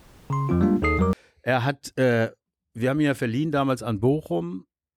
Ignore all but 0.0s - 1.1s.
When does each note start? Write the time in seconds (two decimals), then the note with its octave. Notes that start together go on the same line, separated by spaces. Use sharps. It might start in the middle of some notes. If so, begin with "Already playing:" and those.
0.30 C#3 C6
0.49 F2 F3 C4 F4
0.61 G3 G#3 A#3 D4 F4
0.82 D#2 D#4 G#4 A4 D#6 C7
0.98 F2 F#3 G3 A#4 D6